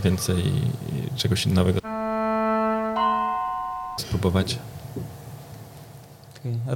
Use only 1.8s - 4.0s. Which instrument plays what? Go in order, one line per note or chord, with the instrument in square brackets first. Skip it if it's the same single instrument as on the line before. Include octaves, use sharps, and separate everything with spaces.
[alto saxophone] A3
[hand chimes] F#5 A#5 C6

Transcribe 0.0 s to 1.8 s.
więcej i czegoś nowego